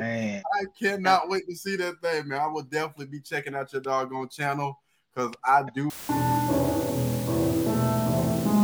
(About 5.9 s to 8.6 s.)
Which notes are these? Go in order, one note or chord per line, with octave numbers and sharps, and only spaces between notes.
E1 D4
E2 C3 E3 C#4
E1
E2 C3 E3
E1 A3
E2 C3 E3
G#3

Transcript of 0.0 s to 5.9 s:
Man. I cannot wait to see that thing, man. I will definitely be checking out your doggone channel because I do